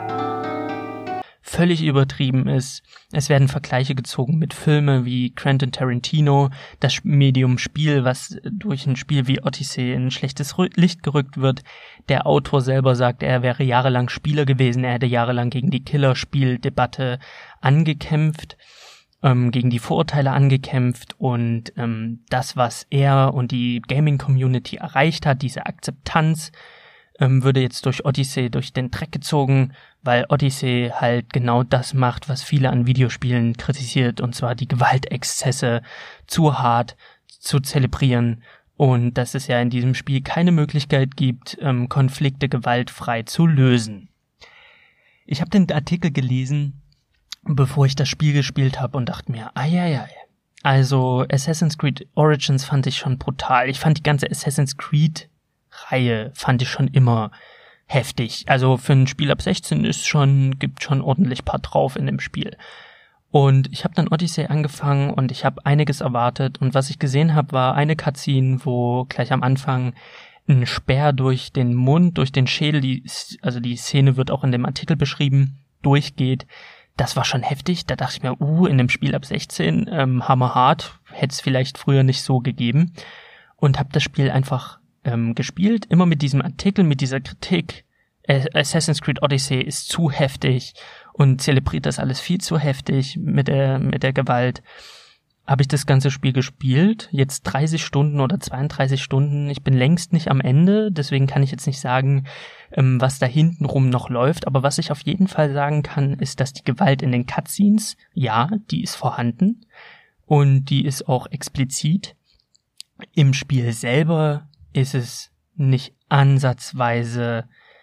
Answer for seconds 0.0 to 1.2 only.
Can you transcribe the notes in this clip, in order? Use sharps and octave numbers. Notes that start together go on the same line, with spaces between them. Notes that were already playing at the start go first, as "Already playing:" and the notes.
Already playing: A2 F#3
C4
D4
D#4
G4
F#4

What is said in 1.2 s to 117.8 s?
völlig übertrieben ist. Es werden Vergleiche gezogen mit Filmen wie Quentin Tarantino, das Medium Spiel, was durch ein Spiel wie Odyssey in schlechtes Licht gerückt wird. Der Autor selber sagt, er wäre jahrelang Spieler gewesen, er hätte jahrelang gegen die Killerspieldebatte angekämpft, ähm, gegen die Vorurteile angekämpft und ähm, das, was er und die Gaming-Community erreicht hat, diese Akzeptanz, ähm, würde jetzt durch Odyssey durch den Dreck gezogen, weil Odyssey halt genau das macht, was viele an Videospielen kritisiert, und zwar die Gewaltexzesse zu hart zu zelebrieren und dass es ja in diesem Spiel keine Möglichkeit gibt, ähm, Konflikte gewaltfrei zu lösen. Ich habe den Artikel gelesen, bevor ich das Spiel gespielt habe und dachte mir, ah ja ja. Also Assassin's Creed Origins fand ich schon brutal. Ich fand die ganze Assassin's Creed Reihe fand ich schon immer heftig. Also für ein Spiel ab 16 ist schon gibt schon ordentlich paar drauf in dem Spiel. Und ich habe dann Odyssey angefangen und ich habe einiges erwartet und was ich gesehen habe, war eine Cutscene, wo gleich am Anfang ein Speer durch den Mund, durch den Schädel, die, also die Szene wird auch in dem Artikel beschrieben, durchgeht das war schon heftig. Da dachte ich mir, uh, in dem Spiel ab 16, ähm, hammerhart, hätte es vielleicht früher nicht so gegeben. Und habe das Spiel einfach ähm, gespielt, immer mit diesem Artikel, mit dieser Kritik. Assassin's Creed Odyssey ist zu heftig und zelebriert das alles viel zu heftig mit der, mit der Gewalt habe ich das ganze Spiel gespielt. Jetzt 30 Stunden oder 32 Stunden. Ich bin längst nicht am Ende, deswegen kann ich jetzt nicht sagen, ähm, was da hintenrum noch läuft. Aber was ich auf jeden Fall sagen kann, ist, dass die Gewalt in den Cutscenes, ja, die ist vorhanden und die ist auch explizit. Im Spiel selber ist es nicht ansatzweise